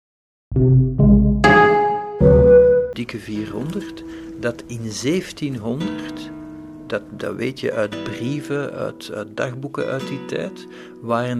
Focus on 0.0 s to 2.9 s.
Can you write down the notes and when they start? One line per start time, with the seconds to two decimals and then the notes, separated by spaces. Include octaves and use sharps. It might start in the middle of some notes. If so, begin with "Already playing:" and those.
0.52 G1 C3
0.98 A#1 C#3 G#3
1.44 G#4
2.21 D2 C3 F#3 B4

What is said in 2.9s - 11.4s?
dikke 400, dat in 1700 dat, dat weet je uit brieven, uit, uit dagboeken uit die tijd, waren